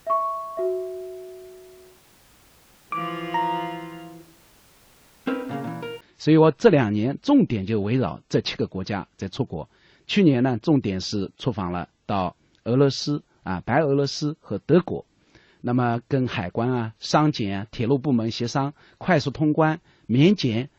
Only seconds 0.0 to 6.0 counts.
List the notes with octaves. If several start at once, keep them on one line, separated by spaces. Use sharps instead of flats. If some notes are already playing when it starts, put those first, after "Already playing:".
E5 C#6
F#4 E5
E3 F3 F4 D6
A#5
C4 C#4 D#4 A#4 B4
A#2 C#3 A#3
A#2 E3
A#4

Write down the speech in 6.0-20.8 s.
所以我这两年重点就围绕这七个国家在出国。去年呢，重点是出访了到俄罗斯啊、白俄罗斯和德国，那么跟海关啊、商检啊、铁路部门协商快速通关、免检。